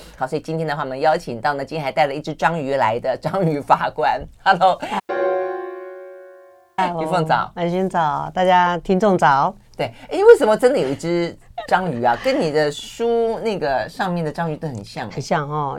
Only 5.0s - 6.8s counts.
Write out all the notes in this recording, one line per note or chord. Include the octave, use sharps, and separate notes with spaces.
F4 F#4 C#5 F#5 G5